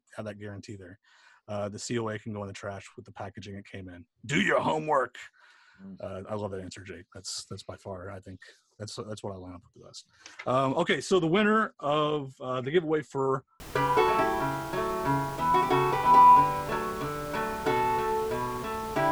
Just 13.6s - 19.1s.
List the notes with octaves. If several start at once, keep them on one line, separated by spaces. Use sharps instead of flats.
C#3 G4 B4
F#4 A4
F#3 A3
E4 G4
C#3
F#3 A3
C#3
E3 B3
F#4
G4
C#3 F#4 A4
G4 B4
E3 B3
G4 B4
D3
F#3 A3
D3
F#3 A3
B2 F#4 A4
A3
B2
A3
D3 E4 G4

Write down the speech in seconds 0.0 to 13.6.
have that guarantee there. Uh, the COA can go in the trash with the packaging it came in. Do your homework. Mm. Uh, I love that answer, Jake. That's that's by far, I think that's that's what I line up with the best. Um, okay, so the winner of uh, the giveaway for